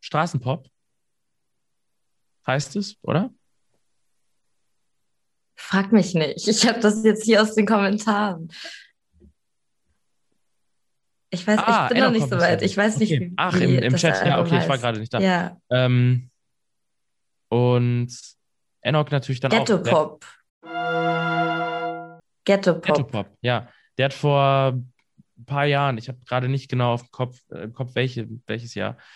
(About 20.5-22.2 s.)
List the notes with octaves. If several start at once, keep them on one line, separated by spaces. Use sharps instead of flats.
E3 F5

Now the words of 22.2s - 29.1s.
Ghetto Pop. Ghetto Pop, ja. Der hat vor ein paar Jahren, ich habe gerade nicht genau auf dem Kopf, äh, Kopf welche, welches Jahr,